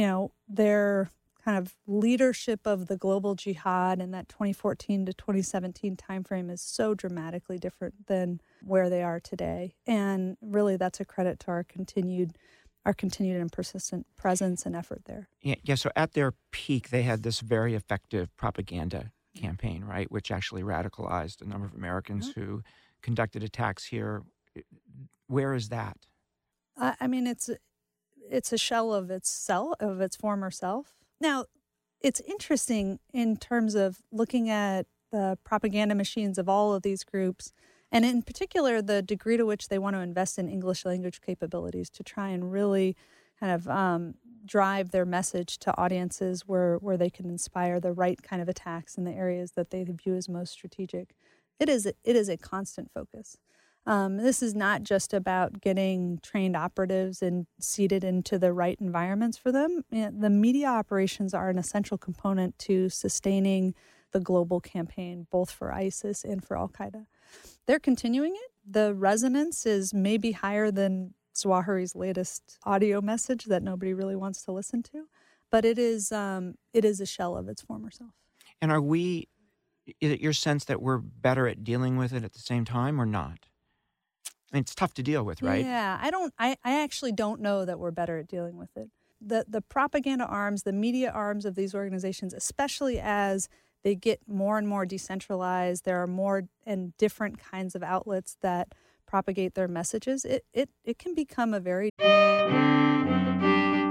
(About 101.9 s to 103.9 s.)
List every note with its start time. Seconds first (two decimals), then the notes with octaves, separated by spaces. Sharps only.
102.01 G3 D#5
102.49 D3 C4
103.05 F#2 C4
103.41 G3 D4 G4